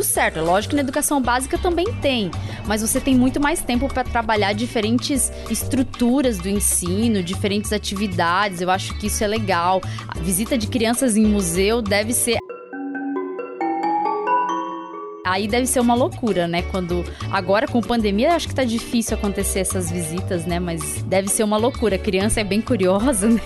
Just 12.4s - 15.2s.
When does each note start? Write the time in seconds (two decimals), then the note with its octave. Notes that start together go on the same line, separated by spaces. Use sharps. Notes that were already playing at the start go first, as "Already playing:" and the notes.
Already playing: F#4
12.49 B4
12.73 C#4
12.95 C#4
13.16 F#4
13.39 B4
13.61 E4 G5
13.83 E4 G#5
14.05 G#4 A5
14.27 C5 B5
14.49 E4 C#6
14.71 E4
14.93 G#4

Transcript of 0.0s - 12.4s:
certo. É lógico que na educação básica também tem, mas você tem muito mais tempo para trabalhar diferentes estruturas do ensino, diferentes atividades. Eu acho que isso é legal. A visita de crianças em museu deve ser,